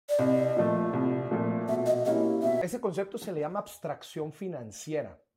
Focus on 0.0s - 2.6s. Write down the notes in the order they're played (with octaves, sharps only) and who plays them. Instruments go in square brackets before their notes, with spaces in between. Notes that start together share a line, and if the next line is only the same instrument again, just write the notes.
[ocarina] D5
[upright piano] C2 [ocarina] D#5
[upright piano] A#2 F3 A3
C2
A#2 F3 A3
[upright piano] B2 [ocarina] E5
[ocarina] D#5
[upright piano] G3 A#3 C#4 E4 [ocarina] D#5
[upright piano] B2 [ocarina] E5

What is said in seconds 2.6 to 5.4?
A ese concepto se le llama abstracción financiera.